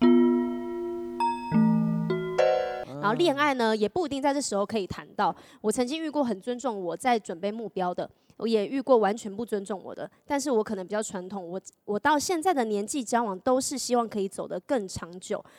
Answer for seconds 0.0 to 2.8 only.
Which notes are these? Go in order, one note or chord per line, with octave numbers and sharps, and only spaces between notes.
B3 F4
A#5
E3 A3
F#4
B4 C5 D5 D#5 F#5